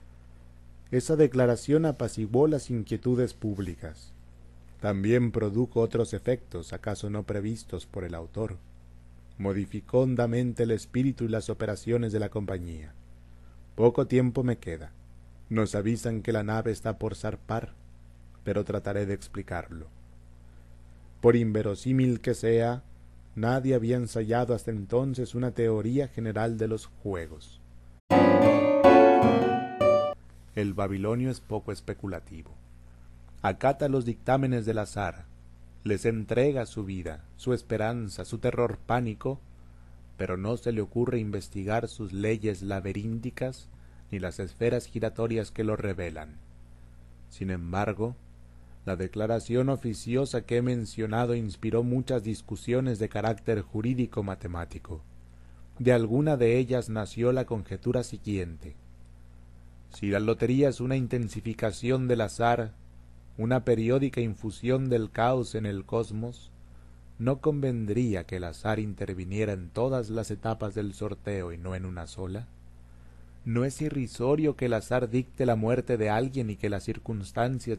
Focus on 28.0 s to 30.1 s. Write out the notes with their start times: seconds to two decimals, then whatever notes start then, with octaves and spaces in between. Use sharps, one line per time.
28.10 G2 F3 A#3 B3 C#4 D4
28.42 D4 D#4 C#5
28.84 B3 C#4 F4 F#4 A4 C#5
29.22 C3 A#3
29.42 F#4
29.81 D5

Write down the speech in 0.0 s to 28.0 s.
Esa declaración apaciguó las inquietudes públicas. También produjo otros efectos, acaso no previstos por el autor. Modificó hondamente el espíritu y las operaciones de la compañía. Poco tiempo me queda. Nos avisan que la nave está por zarpar, pero trataré de explicarlo. Por inverosímil que sea, nadie había ensayado hasta entonces una teoría general de los juegos.